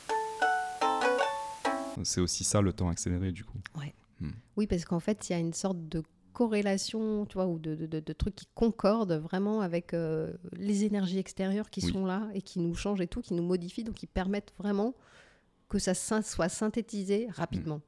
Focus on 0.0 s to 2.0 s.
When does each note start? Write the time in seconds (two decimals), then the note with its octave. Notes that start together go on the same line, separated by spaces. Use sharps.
0.09 A4
0.42 A4 F#5
0.81 C4 D#4 A4
1.01 B3 C#4 B4
1.18 C#5 F#5 A5
1.65 C4 C#4 E4